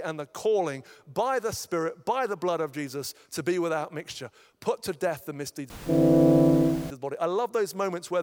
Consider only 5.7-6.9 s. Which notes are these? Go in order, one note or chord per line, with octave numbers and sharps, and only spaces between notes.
D3 E3 C4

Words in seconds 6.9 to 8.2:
of the body. I love those moments where